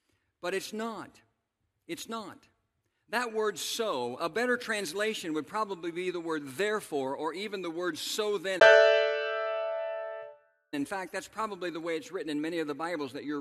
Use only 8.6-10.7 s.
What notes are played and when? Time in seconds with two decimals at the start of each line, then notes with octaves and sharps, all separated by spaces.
8.61 A4 D5 E5 F#6 G6